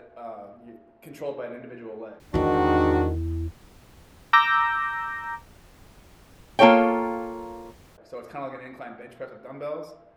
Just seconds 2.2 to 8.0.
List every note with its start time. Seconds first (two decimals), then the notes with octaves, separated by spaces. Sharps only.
2.34 E2 G#2 D#3 D4 E4 F#4
4.33 A#5 D6 E6 G6 A#6
6.59 A#3 F4 A4 C#5 G5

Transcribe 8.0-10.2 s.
So it's kind of like an incline bench press with dumbbells,